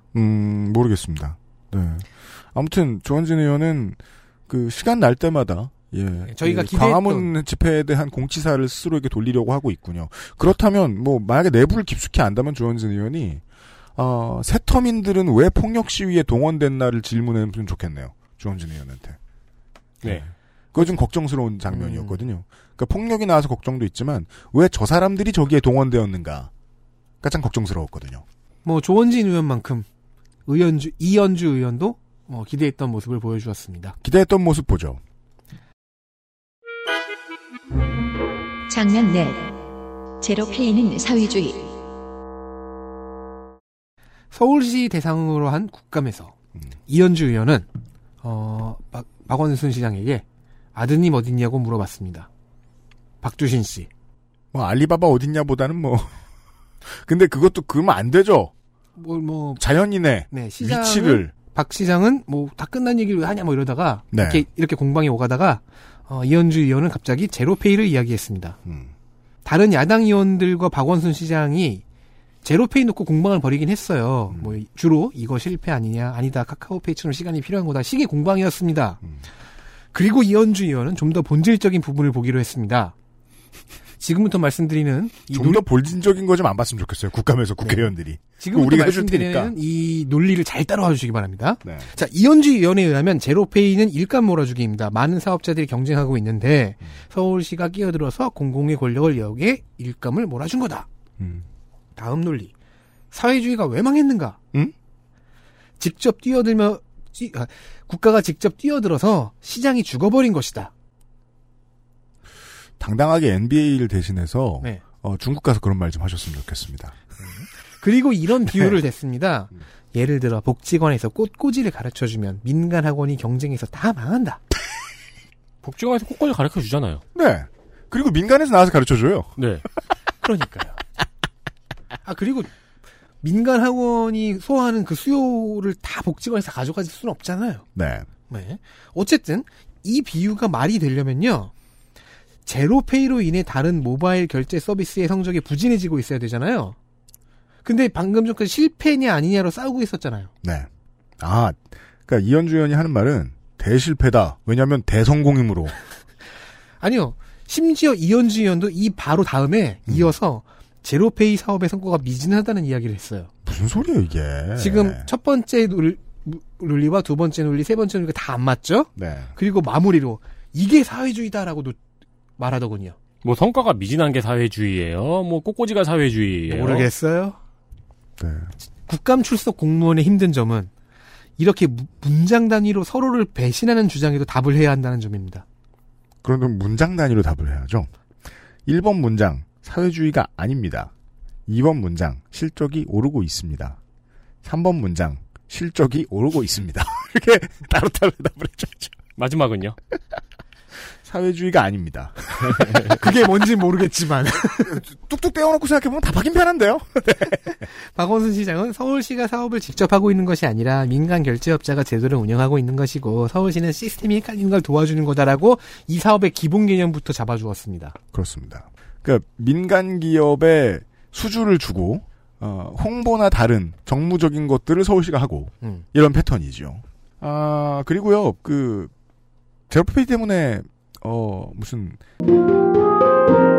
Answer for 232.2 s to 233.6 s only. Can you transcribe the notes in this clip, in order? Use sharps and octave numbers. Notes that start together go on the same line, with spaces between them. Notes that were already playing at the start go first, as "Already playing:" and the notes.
Already playing: F3 A#3 D#4
F4
G4
G#4
C5
F3 C4 D#4 A#4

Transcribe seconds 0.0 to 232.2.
음, 모르겠습니다. 네. 아무튼 조원진 의원은 그 시간 날 때마다 예, 저희가 그 광화문 집회에 대한 공치사를 스스로에게 돌리려고 하고 있군요. 그렇다면 뭐 만약에 내부를 깊숙이 안다면 조원진 의원이 어, 새터민들은 왜 폭력 시위에 동원됐나를 질문해보면 좋겠네요. 조원진 의원한테. 네. 그거 좀 걱정스러운 장면이었거든요. 그러니까 폭력이 나와서 걱정도 있지만 왜 저 사람들이 저기에 동원되었는가? 가장 걱정스러웠거든요. 뭐 조원진 의원만큼 의원주 이연주 의원도 뭐 기대했던 모습을 보여주었습니다. 기대했던 모습 보죠. 장면 넷. 제로 페이는 사회주의. 서울시 대상으로 한 국감에서 음. 이현주 의원은 어, 박, 박원순 시장에게 아드님 어딨냐고 물어봤습니다. 박주신 씨. 뭐 알리바바 어딨냐보다는 뭐 근데 그것도 그러면 안 되죠. 뭐, 뭐, 자연인의 네, 시장은, 위치를 박 시장은 뭐 다 끝난 얘기를 왜 하냐 뭐 이러다가 네. 이렇게 이렇게 공방이 오가다가 어, 이현주 의원은 갑자기 제로페이를 이야기했습니다. 음. 다른 야당 의원들과 박원순 시장이 제로페이 놓고 공방을 벌이긴 했어요. 음. 뭐 주로 이거 실패 아니냐 아니다 카카오페이처럼 시간이 필요한 거다 시기 공방이었습니다. 음. 그리고 이현주 의원은 좀 더 본질적인 부분을 보기로 했습니다. 지금부터 말씀드리는 이좀 논- 더 볼진적인 거 좀 안 봤으면 좋겠어요. 국감에서 국회의원들이. 지금부터 우리가 말씀드리는 이 논리를 잘 따라와 주시기 바랍니다. 네. 자, 이현주 의원에 의하면 제로페이는 일감 몰아주기입니다. 많은 사업자들이 경쟁하고 있는데 서울시가 끼어들어서 공공의 권력을 이용해 일감을 몰아준 거다. 음. 다음 논리. 사회주의가 왜 망했는가? 응? 직접 뛰어들며 찌- 아, 국가가 직접 뛰어들어서 시장이 죽어버린 것이다. 당당하게 NBA를 대신해서 네. 어, 중국 가서 그런 말 좀 하셨으면 좋겠습니다. 그리고 이런 비유를 네. 댔습니다. 음. 예를 들어 복지관에서 꽃꽂이를 가르쳐주면 민간 학원이 경쟁에서 다 망한다. 복지관에서 꽃꽂이 가르쳐 주잖아요. 네. 그리고 민간에서 나와서 가르쳐줘요. 네. 그러니까요. 아 그리고 민간 학원이 소화하는 그 수요를 다 복지관에서 가져갈 수는 없잖아요. 네. 네. 어쨌든 이 비유가 말이 되려면요. 제로페이로 인해 다른 모바일 결제 서비스의 성적이 부진해지고 있어야 되잖아요. 근데 방금 전까지 실패냐 아니냐로 싸우고 있었잖아요. 네. 아, 그러니까 이현주 의원이 하는 말은 대실패다. 왜냐하면 대성공이므로. 아니요. 심지어 이현주 의원도 이 바로 다음에 음. 이어서 제로페이 사업의 성과가 미진하다는 이야기를 했어요. 무슨 소리예요 이게? 지금 첫 번째 논- 논리와 두 번째 논리, 세 번째 논리가 다 안 맞죠? 네. 그리고 마무리로 이게 사회주의다라고도 말하더군요. 뭐 성과가 미진한 게 사회주의예요. 뭐 꽃꽂이가 사회주의예요. 모르겠어요. 네. 국감 출석 공무원의 힘든 점은 이렇게 무- 문장 단위로 서로를 배신하는 주장에도 답을 해야 한다는 점입니다. 그러면 문장 단위로 답을 해야죠. 1번 문장 사회주의가 아닙니다. 2번 문장 실적이 오르고 있습니다. 3번 문장 실적이 오르고 있습니다. 이렇게 따로따로 대답을 해줘야죠. 마지막은요. 사회주의가 아닙니다. 그게 뭔지 모르겠지만 뚝뚝 떼어놓고 생각해보면 다 바뀐 편한데요? 박원순 시장은 서울시가 사업을 직접 하고 있는 것이 아니라 민간 결제업자가 제도를 운영하고 있는 것이고 서울시는 시스템이 헷갈리는 걸 도와주는 거다라고 이 사업의 기본 개념부터 잡아주었습니다. 그렇습니다. 그러니까 민간 기업에 수주를 주고 어, 홍보나 다른 정무적인 것들을 서울시가 하고 음. 이런 패턴이죠. 아 그리고요 그 제로페이 때문에 어 무슨